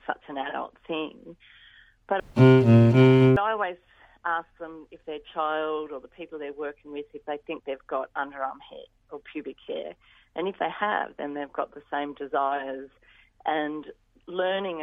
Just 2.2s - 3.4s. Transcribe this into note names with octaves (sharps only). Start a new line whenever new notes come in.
C3
A#2
C3